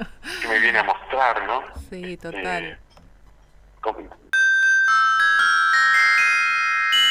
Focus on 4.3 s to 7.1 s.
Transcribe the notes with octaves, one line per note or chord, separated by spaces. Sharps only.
G6
G6
E6
G#6
F6
A#6
C7
D#7
F#7